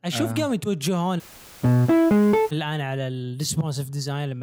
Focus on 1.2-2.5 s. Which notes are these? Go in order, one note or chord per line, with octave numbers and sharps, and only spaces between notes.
B2
E4
G#3
A4